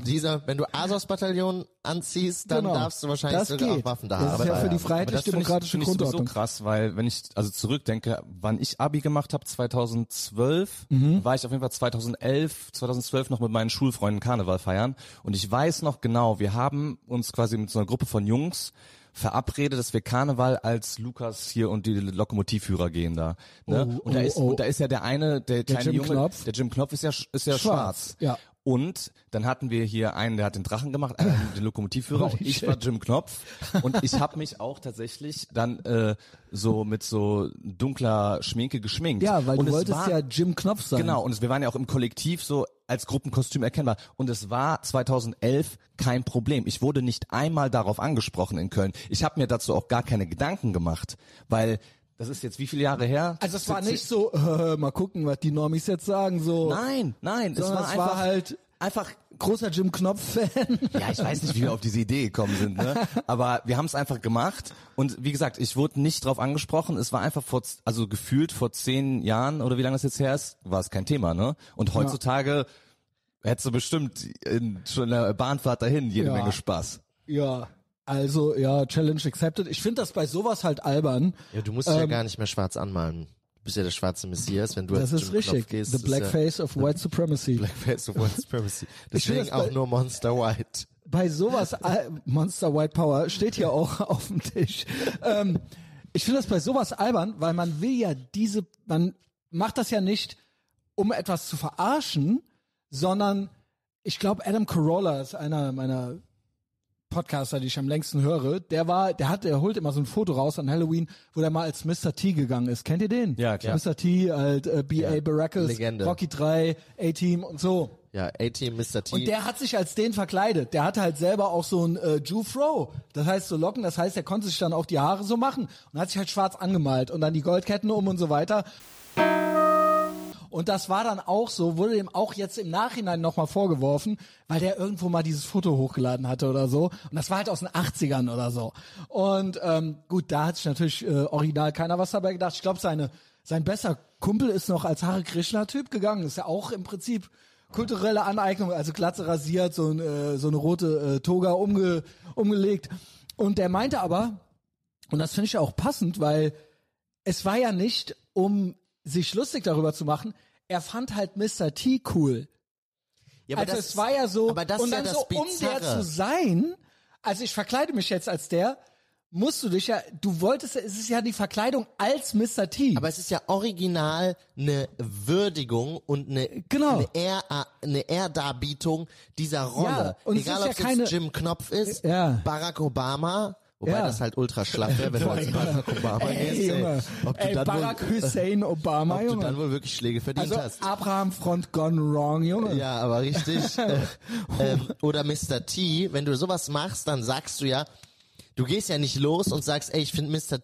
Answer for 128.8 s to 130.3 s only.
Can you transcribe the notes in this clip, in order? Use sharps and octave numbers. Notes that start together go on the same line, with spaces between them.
F#3 D#4 E4
D#5